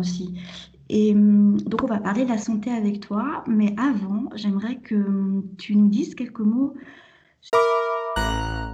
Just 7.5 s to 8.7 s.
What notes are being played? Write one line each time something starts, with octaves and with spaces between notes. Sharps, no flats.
A#4 E5 B5 D6
A1 A#5 F#6